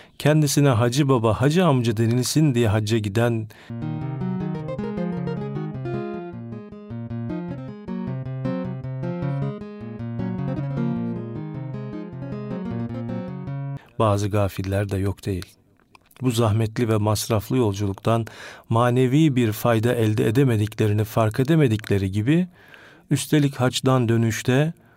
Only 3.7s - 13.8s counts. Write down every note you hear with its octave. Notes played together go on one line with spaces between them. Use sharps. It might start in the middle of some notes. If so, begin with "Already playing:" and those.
Already playing: A#2
D#3
C3
F#3
D#3 G#4
A#4
C3
C5
G#3
A#4
F3 C5
A#4
C#3
A#4
G#3 G#4
D#3 F#4
C3
F4
G#3
F3
A#2
G#3
G#3
A#2
A#2
F3 D#4
C3 C#4
C4
G#3
F#3 A#3
C3
C3
F#3 C4
C3
C3
F3 C4
C#3
G#3
G#3
A#2
A#2
F#3 C#4
C#3
C4
C#3 D#4
C#4
C4
F3 A#3
A#2
G#3
D#3
C3
G#3
F3 D#4
C3
C#4
G#3
F#3 C4
A#3
A#2
A#3
A#2
C4
F#3 C4
C#3
C#3